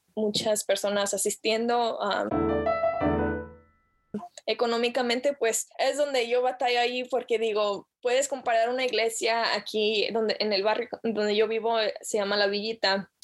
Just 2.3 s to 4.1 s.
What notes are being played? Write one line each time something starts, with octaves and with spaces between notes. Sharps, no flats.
E2 D3 A3 E4
D5
E5
E5
E5
E2 D3 A3 D5
B4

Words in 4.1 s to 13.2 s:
económicamente, pues es donde yo batallo ahí porque digo, puedes comparar una iglesia aquí donde en el barrio donde yo vivo se llama La Villita.